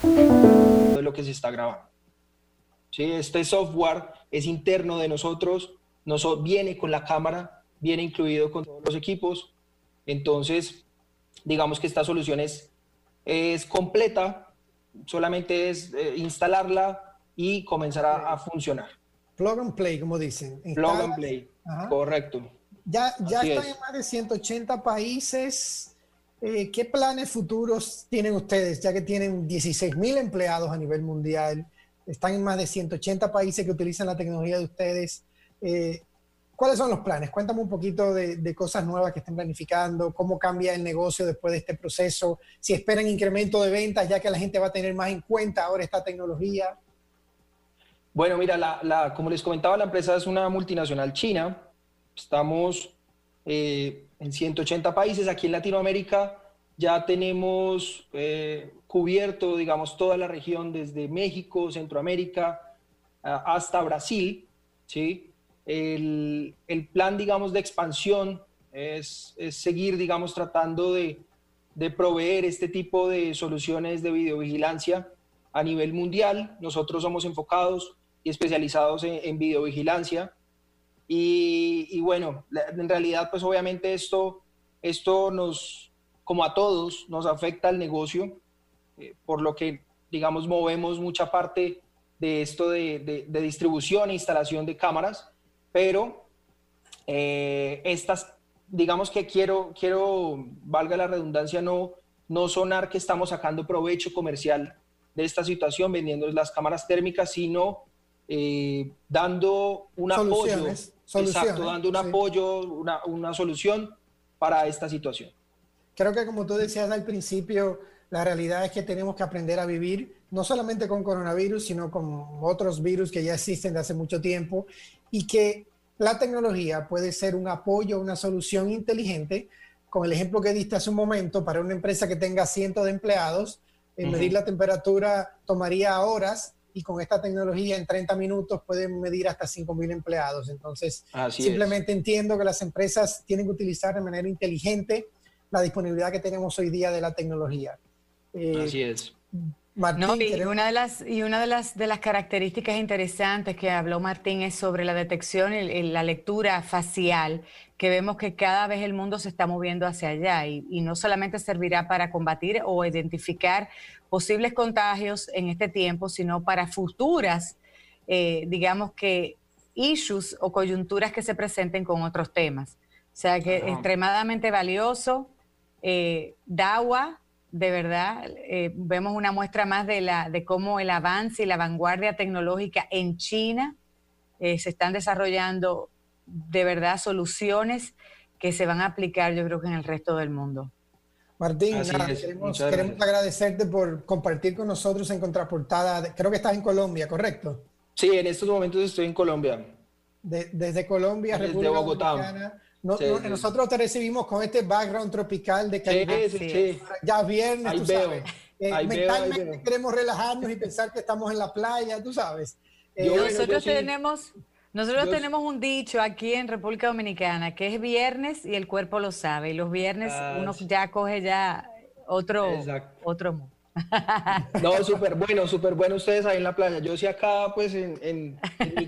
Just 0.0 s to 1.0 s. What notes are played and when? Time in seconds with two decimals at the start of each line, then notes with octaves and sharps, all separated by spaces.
0.04 E4
0.17 D4
0.30 B3
0.43 A3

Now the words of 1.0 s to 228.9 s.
de lo que se está grabando. ¿Sí? Este software es interno de nosotros, no viene con la cámara, viene incluido con todos los equipos. Entonces, digamos que esta solución es, es completa, solamente es eh, instalarla y comenzar a, funcionar. Plug and play, como dicen. Plug and play, correcto. Ya, ya están en más de 180 países. Eh, ¿Qué planes futuros tienen ustedes, ya que tienen 16 mil empleados a nivel mundial? Están en más de 180 países que utilizan la tecnología de ustedes. Eh, ¿Cuáles son los planes? Cuéntame un poquito de, cosas nuevas que estén planificando, cómo cambia el negocio después de este proceso, si esperan incremento de ventas, ya que la gente va a tener más en cuenta ahora esta tecnología. Bueno, mira, la, como les comentaba, la empresa es una multinacional china. Estamos eh, en 180 países. Aquí en Latinoamérica ya tenemos eh, cubierto, digamos, toda la región desde México, Centroamérica, hasta Brasil, ¿sí? El, plan, digamos, de expansión es, seguir, digamos, tratando de, proveer este tipo de soluciones de videovigilancia a nivel mundial. Nosotros somos enfocados y especializados en, videovigilancia. Y, bueno, en realidad, pues obviamente esto, esto nos, como a todos, nos afecta al negocio, eh, por lo que, digamos, movemos mucha parte de esto de, de distribución e instalación de cámaras pero eh, estas, digamos que quiero, quiero, valga la redundancia, no, no sonar que estamos sacando provecho comercial de esta situación vendiendo las cámaras térmicas, sino eh, dando un apoyo, exacto, dando un apoyo, una, una solución para esta situación. Creo que como tú decías al principio, la realidad es que tenemos que aprender a vivir no solamente con coronavirus, sino con otros virus que ya existen de hace mucho tiempo y que la tecnología puede ser un apoyo, una solución inteligente, con el ejemplo que diste hace un momento, para una empresa que tenga cientos de empleados, en medir la temperatura tomaría horas y con esta tecnología en 30 minutos pueden medir hasta 5.000 empleados. Entonces, simplemente entiendo que las empresas tienen que utilizar de manera inteligente la disponibilidad que tenemos hoy día de la tecnología. Eh, Así es y una de las y una de las de las características interesantes que habló Martín es sobre la detección y, la lectura facial, que vemos que cada vez el mundo se está moviendo hacia allá y, no solamente servirá para combatir o identificar posibles contagios en este tiempo, sino para futuras, eh, digamos que issues o coyunturas que se presenten con otros temas. O sea que extremadamente valioso. Eh, DAWA de verdad, eh, vemos una muestra más de, la, de cómo el avance y la vanguardia tecnológica en China eh, se están desarrollando de verdad soluciones que se van a aplicar yo creo que en el resto del mundo. Martín, queremos, agradecerte por compartir con nosotros en Contraportada. Creo que estás en Colombia, ¿correcto? Sí, en estos momentos estoy en Colombia. Desde Colombia, desde Bogotá. Nosotros te recibimos con este background tropical de Caribe. ya viernes, tú sabes. Eh, mentalmente queremos relajarnos y pensar que estamos en la playa, tú sabes. Eh, nosotros tenemos, nosotros tenemos un dicho aquí en República Dominicana que es viernes y el cuerpo lo sabe. Y los viernes ah, uno ya coge ya otro, otro No, súper bueno, súper bueno ustedes ahí en la playa. Yo sí acá, pues, en, mi